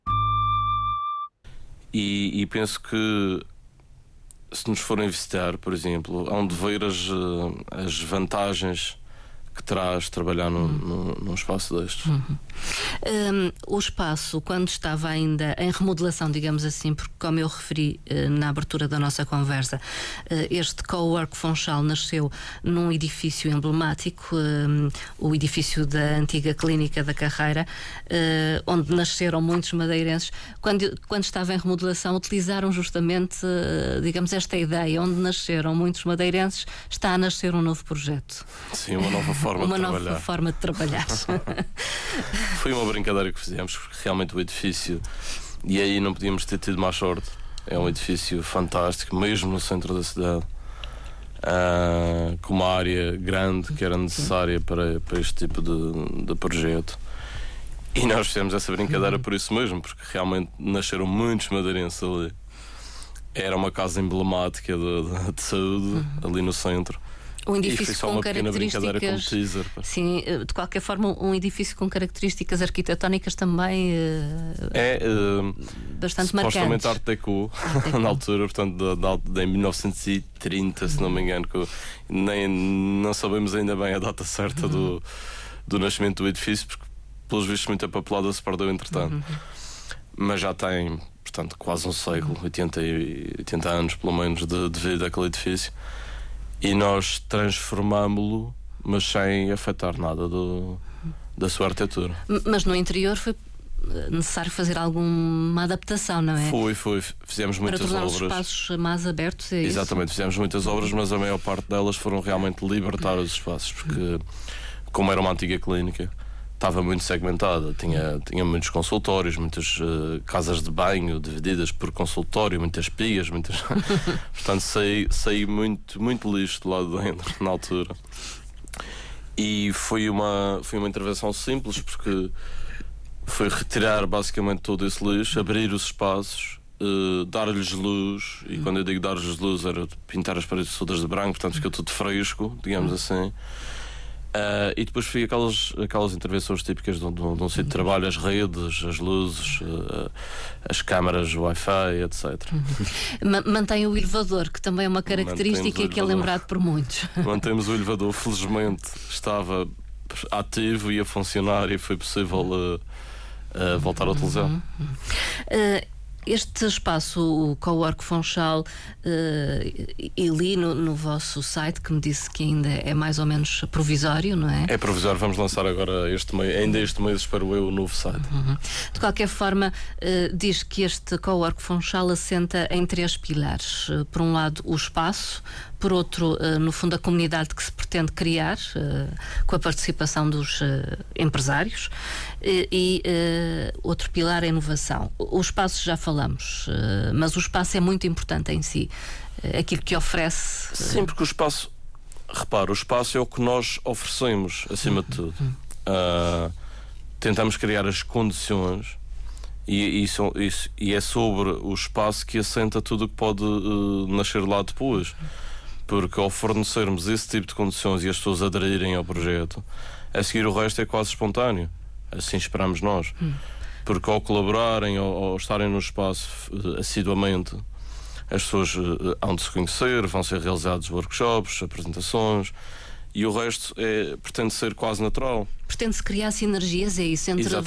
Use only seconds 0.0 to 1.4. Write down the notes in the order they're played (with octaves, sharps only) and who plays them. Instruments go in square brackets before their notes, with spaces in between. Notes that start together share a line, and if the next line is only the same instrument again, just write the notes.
[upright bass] D1 G#1 [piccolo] D6